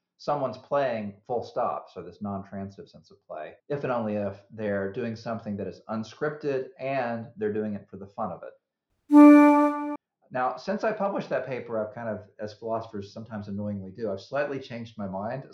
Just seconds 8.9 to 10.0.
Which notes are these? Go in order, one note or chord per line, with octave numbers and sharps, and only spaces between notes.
D4